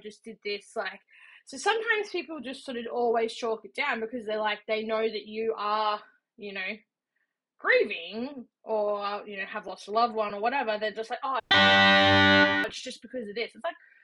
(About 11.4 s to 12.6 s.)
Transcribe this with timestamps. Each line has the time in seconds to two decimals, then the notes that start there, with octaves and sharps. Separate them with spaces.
11.51 D4 G4